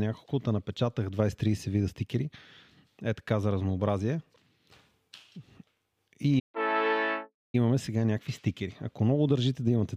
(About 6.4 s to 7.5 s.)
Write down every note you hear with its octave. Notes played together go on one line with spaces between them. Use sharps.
A3 C#4 E4 A4